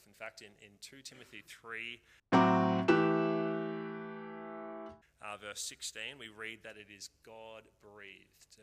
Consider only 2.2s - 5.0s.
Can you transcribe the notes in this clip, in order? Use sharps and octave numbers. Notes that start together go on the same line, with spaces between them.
A2 F#3 C4 F#4 A#5 D6
E3 A3 G4 F#6 E7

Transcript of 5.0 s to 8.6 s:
uh, verse 16, we read that it is God breathed.